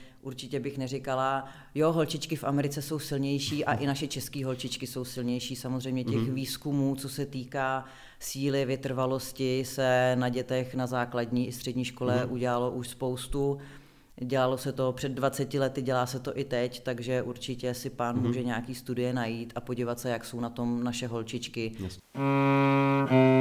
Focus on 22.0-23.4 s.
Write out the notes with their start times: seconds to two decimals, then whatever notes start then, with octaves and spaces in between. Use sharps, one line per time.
22.17 C#3
23.09 C3